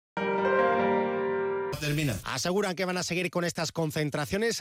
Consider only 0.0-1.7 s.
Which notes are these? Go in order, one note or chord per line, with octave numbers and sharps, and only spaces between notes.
G3 A#4
G3
C5
A#3
A#4
G3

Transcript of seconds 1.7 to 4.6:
a terminar. Aseguran que van a seguir con estas concentraciones